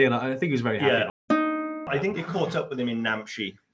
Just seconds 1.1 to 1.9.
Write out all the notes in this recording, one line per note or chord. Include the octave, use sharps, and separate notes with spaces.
D#4